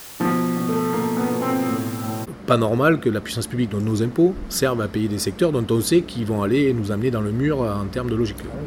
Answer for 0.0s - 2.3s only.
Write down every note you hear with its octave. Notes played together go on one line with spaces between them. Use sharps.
B2 F3
B2
A3
B2 A#3
B3
B2
C4
A2
A2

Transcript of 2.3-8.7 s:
pas normal que la puissance publique, dont nos impôts, servent à payer des secteurs dont on sait qu'ils vont aller nous amener dans le mur en termes de logique.